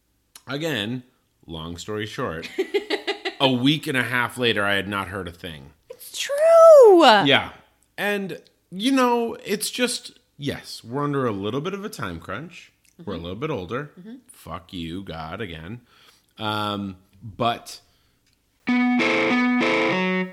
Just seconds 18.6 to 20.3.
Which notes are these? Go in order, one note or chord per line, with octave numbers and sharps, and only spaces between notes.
B3
E4 A4 C5
B3
E4 A4 C5
F#3